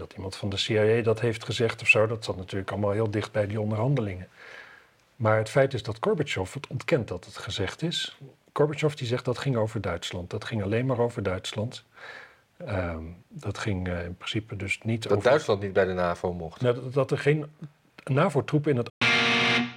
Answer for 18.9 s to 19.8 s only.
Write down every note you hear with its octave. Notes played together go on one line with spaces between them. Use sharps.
B2 A#3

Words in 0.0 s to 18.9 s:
dat iemand van de CIA dat heeft gezegd of zo. Dat zat natuurlijk allemaal heel dicht bij die onderhandelingen. Maar het feit is dat Gorbachev het ontkent dat het gezegd is. Gorbachev die zegt dat ging over Duitsland. Dat ging alleen maar over Duitsland. Ehm, dat ging eh, in principe dus niet Dat over... Duitsland niet bij de NAVO mocht. Nou, dat- dat er geen NAVO-troepen in het